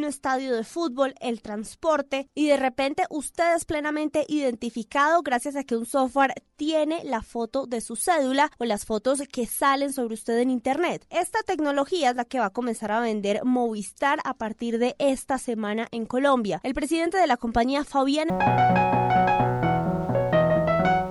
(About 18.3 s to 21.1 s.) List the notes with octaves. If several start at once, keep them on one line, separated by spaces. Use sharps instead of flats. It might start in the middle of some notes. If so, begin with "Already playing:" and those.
Already playing: F#3
G#5
B2
F#5
F#3
G#5
B2 G#5
F#5
F#3
G#5
B2
E2 F#5
F#3
B2
C#5
E2 D#5
D#5
E2
E5
F#3
F#5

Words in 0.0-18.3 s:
estadio de fútbol, el transporte, y de repente usted es plenamente identificado gracias a que un software tiene la foto de su cédula o las fotos que salen sobre usted en Internet. Esta tecnología es la que va a comenzar a vender Movistar a partir de esta semana en Colombia. El presidente de la compañía, Fabián